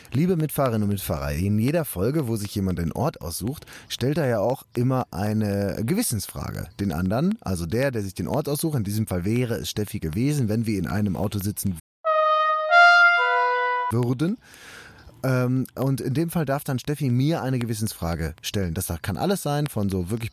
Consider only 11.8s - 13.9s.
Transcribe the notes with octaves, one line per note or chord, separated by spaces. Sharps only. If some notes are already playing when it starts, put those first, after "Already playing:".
D#5
F5
B4